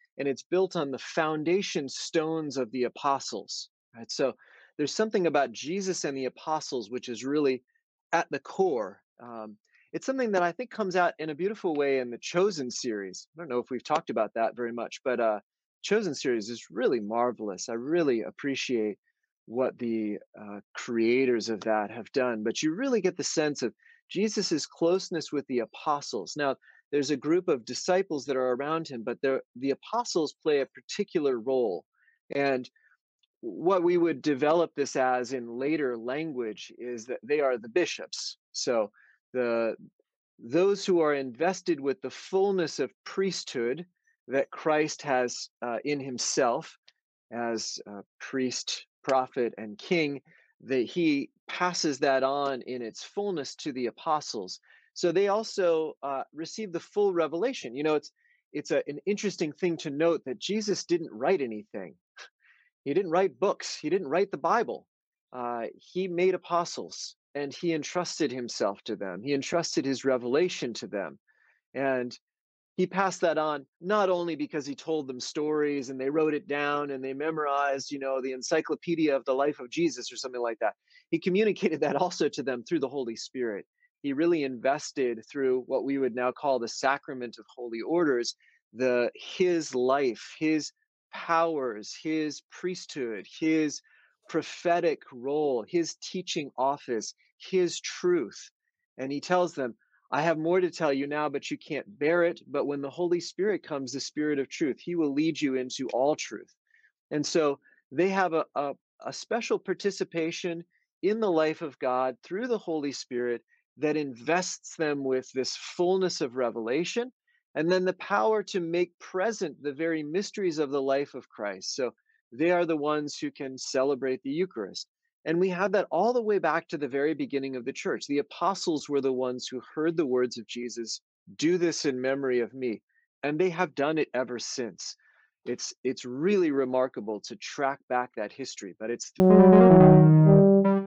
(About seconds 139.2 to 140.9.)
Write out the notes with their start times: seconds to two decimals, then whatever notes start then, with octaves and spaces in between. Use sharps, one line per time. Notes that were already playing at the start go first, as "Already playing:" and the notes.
Already playing: F#3
139.30 G#3
139.39 G3
139.52 G#3
139.60 A#3
139.70 E3
139.80 D#3
140.26 G3
140.64 G3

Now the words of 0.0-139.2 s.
and it's built on the foundation stones of the apostles. Right, so there's something about Jesus and the apostles which is really at the core. Um, it's something that I think comes out in a beautiful way in the Chosen series. I don't know if we've talked about that very much, but uh, Chosen series is really marvelous. I really appreciate what the uh, creators of that have done, but you really get the sense of Jesus' closeness with the apostles. Now, there's a group of disciples that are around him, but the apostles play a particular role. And what we would develop this as in later language is that they are the bishops. So the those who are invested with the fullness of priesthood that Christ has uh, in himself as priest, prophet, and king, that he passes that on in its fullness to the apostles. So they also uh, receive the full revelation. You know, it's it's a, an interesting thing to note that Jesus didn't write anything. He didn't write books. He didn't write the Bible. Uh, he made apostles, and he entrusted himself to them. He entrusted his revelation to them, and he passed that on not only because he told them stories and they wrote it down and they memorized, you know, the encyclopedia of the life of Jesus or something like that. He communicated that also to them through the Holy Spirit. He really invested through what we would now call the sacrament of holy orders, the his life, his powers, his priesthood, his prophetic role, his teaching office, his truth. And he tells them, I have more to tell you now, but you can't bear it. But when the Holy Spirit comes, the Spirit of truth, He will lead you into all truth. And so they have a, a, a special participation in the life of God through the Holy Spirit that invests them with this fullness of revelation and then the power to make present the very mysteries of the life of Christ. So they are the ones who can celebrate the Eucharist. And we have that all the way back to the very beginning of the church. The apostles were the ones who heard the words of Jesus, do this in memory of me. And they have done it ever since. It's it's really remarkable to track back that history, but it's